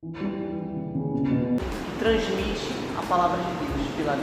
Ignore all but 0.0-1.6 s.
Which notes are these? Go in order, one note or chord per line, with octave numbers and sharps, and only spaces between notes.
E3
G3
E3
E3
C#3
C#3
B2
B2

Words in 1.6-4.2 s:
que transmite a palavra de Deus pela